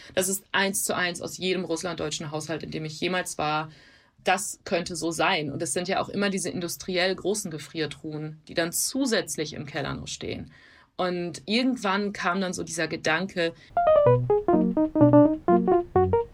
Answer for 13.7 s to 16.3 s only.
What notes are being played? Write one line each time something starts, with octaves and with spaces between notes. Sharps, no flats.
F5
D#5
D5
B2 B4
G#4
F4
F#3 A#3 D#4
D#4
D#4
B2 D4
D4
D#4
F#3 A#3 F4
F#4
F4
F#2 F#4
A#4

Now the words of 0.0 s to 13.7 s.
das ist eins zu eins aus jedem russlanddeutschen Haushalt, in dem ich jemals war. Das könnte so sein. Und es sind ja auch immer diese industriell großen Gefriertruhen, die dann zusätzlich im Keller noch stehen. Und irgendwann kam dann so dieser Gedanke,